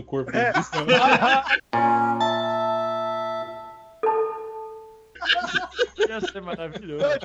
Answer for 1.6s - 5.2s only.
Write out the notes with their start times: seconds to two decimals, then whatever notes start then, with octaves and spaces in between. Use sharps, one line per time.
1.73 A#2 C#4
2.21 E5 A5
4.03 A4 A5